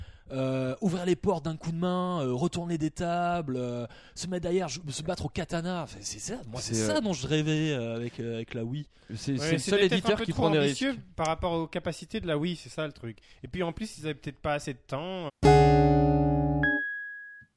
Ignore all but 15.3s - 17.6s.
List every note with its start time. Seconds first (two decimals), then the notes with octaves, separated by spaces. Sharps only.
15.43 C2 D3 C#4 D4 G#4 F#5
16.63 G#6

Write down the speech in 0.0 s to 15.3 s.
Euh, ouvrir les portes d'un coup de main, euh, retourner des tables, euh, se mettre derrière, se battre au katana. Enfin, c'est ça, moi c'est ça euh, dont je rêvais euh, avec euh, avec la Wii. C'est Ouais, c'est le seul éditeur qui prend des risques. par rapport aux capacités de la Wii, c'est ça le truc. Et puis en plus, ils avaient peut-être pas assez de temps.